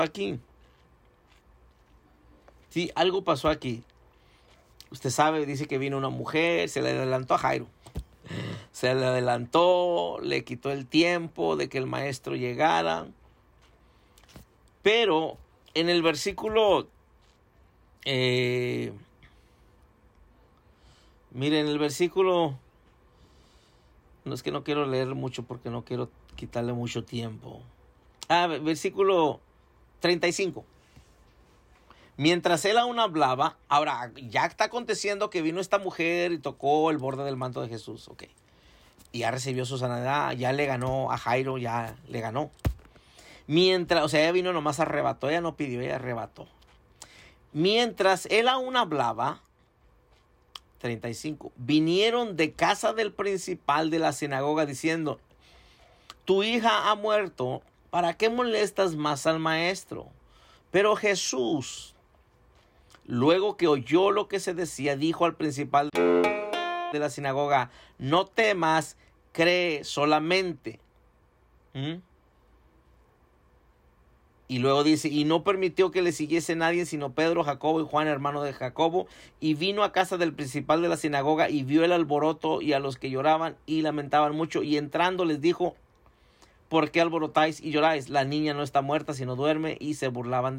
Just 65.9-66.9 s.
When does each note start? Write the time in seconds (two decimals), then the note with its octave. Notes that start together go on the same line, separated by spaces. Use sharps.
65.95 F2 G#3
66.24 G#3
66.53 F4